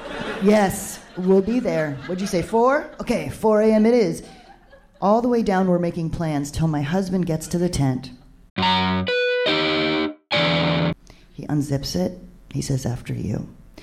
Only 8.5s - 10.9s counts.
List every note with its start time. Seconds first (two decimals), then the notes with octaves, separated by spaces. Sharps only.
8.58 F#2 A#5
9.08 B4
9.46 D#4 G4 D#5
10.32 E2 D3 G3 G4 D5 G#5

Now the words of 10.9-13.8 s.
He unzips it. He says, after you.